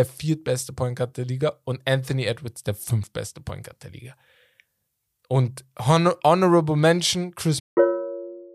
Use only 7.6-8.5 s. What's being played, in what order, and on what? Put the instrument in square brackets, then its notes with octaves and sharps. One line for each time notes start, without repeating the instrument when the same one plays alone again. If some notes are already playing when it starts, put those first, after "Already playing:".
[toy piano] F4 A#4 C#5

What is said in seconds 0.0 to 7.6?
viertbeste Point Guard der Liga und Anthony Edwards der fünftbeste Point Guard der Liga. Und Honor Honorable Mention, Chris